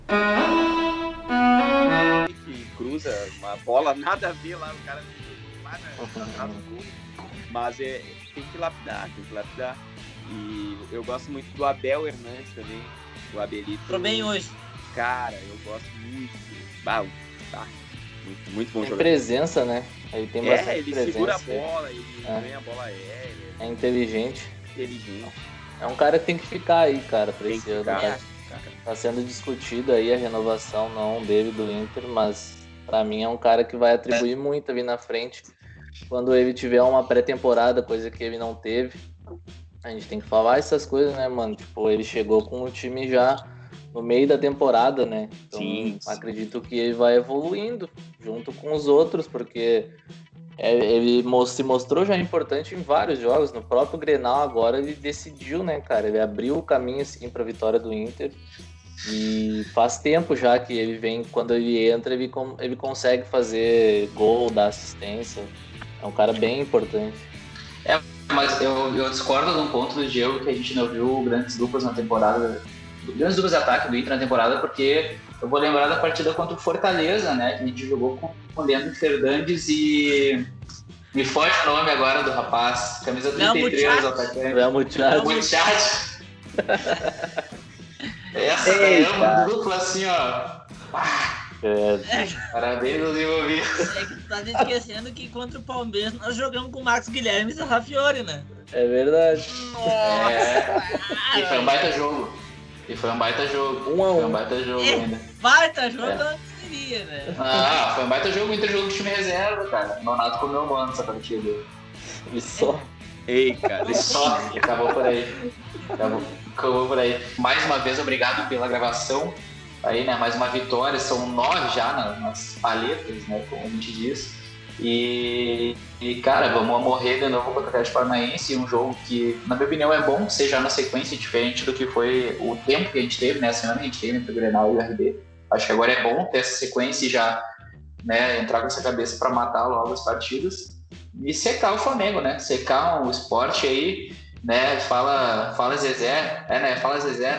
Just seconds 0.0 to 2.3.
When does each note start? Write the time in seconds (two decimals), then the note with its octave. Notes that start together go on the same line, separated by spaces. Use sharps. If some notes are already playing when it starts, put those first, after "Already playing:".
0.09 G#3
0.39 E4
1.29 B3
1.59 C#4
1.89 E3